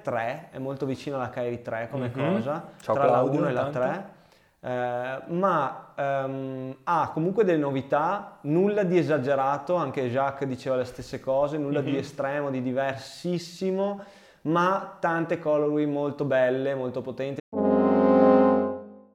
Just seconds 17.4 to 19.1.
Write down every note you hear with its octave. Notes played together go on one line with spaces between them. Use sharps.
F#2 G#3 C4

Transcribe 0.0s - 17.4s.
3, è molto vicina alla Kyrie 3 come Mhm. cosa, Ciao tra la Claudio, 1 e la intanto. 3. Eh, ma ehm, ha comunque delle novità, nulla di esagerato, anche Jacques diceva le stesse cose, nulla di Mhm. estremo, di diversissimo, ma tante colorway molto belle, molto potenti.